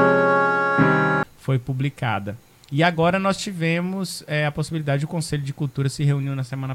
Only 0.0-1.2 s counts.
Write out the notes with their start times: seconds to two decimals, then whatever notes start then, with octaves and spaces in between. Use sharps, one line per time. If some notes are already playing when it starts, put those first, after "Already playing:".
Already playing: C3 F3 G#3 C#4 C#5
0.77 C3 D#3 G3 C4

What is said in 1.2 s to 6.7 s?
foi publicada. E agora nós tivemos é, a possibilidade, o Conselho de Cultura se reuniu na semana